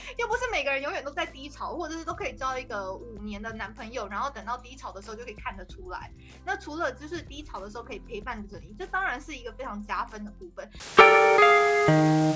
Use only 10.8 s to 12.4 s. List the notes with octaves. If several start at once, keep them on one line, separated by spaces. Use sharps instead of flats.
G4 A4 A#4 D5 G5
G#4 F5
D#3